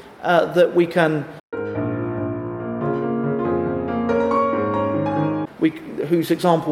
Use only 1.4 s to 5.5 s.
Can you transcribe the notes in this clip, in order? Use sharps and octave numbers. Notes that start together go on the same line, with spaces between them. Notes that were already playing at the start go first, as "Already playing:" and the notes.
G#2 A#4
A#1
F3
A#1
F3
A#3
C#3 F4
A#3
C#3
F4
F2 G#4
F2
A#3
C#4 A#4
A#5
C#4 C#6
G#2
C#4 A#5
D#3
G#5
D#3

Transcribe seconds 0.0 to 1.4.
uh, that we can,